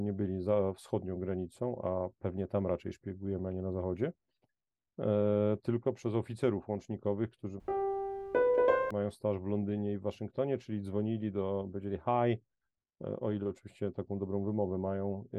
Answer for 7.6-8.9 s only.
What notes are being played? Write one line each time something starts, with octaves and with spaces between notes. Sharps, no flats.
G4
B4
B4
C5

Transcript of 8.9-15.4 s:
mają staż w Londynie i w Waszyngtonie, czyli dzwonili do, powiedzieli hi, o ile oczywiście taką dobrą wymowę mają,